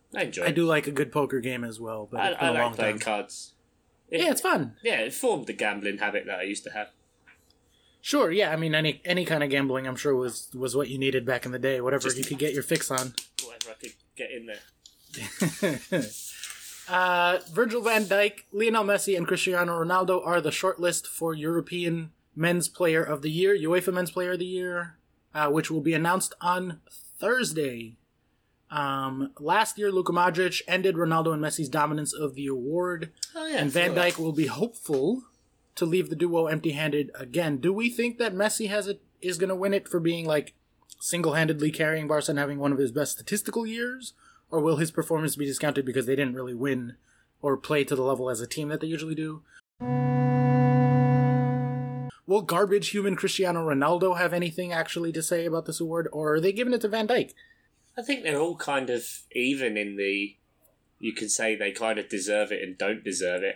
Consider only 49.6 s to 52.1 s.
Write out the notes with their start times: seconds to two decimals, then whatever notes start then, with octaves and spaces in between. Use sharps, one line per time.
49.83 C#3 B3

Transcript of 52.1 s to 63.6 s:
Will garbage human Cristiano Ronaldo have anything actually to say about this award, or are they giving it to Van Dijk? I think they're all kind of even in the you can say they kind of deserve it and don't deserve it.